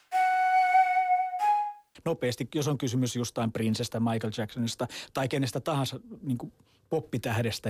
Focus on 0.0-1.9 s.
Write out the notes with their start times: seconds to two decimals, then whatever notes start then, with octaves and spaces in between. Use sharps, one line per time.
0.13 F#5
1.41 G#5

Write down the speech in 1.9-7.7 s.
nopeasti, jos on kysymys jostain Princestä, Michael Jacksonista tai kenestä tahansa niin kuin poppitähdestä,